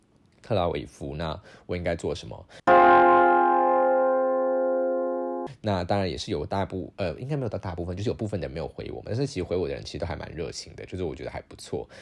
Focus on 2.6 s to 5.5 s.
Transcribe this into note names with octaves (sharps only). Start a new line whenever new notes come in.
C4 F4 G#4 C5